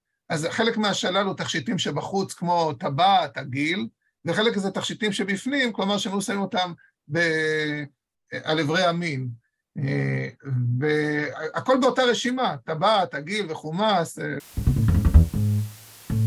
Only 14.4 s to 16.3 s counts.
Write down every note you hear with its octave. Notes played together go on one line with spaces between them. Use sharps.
G#2
B2
A2
F2
G#2
F2
E2
G#2
A2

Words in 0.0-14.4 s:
אז חלק מהשלל הוא תכשיטים שבחוץ, כמו טבעת, עגיל, וחלק זה תכשיטים שבפנים, כלומר שהם היו שמים אותם ב... על אברי המין. והכל באותה רשימה, טבעת, עגיל וחומאס,